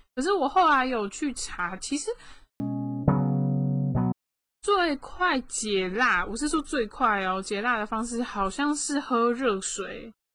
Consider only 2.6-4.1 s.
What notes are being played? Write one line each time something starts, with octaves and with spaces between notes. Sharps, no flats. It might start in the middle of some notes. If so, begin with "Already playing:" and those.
Already playing: B2 G#3 C#4
C#3 F#3 B3
B2 F#3 B3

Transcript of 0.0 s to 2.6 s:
可是我后来有去查，其实。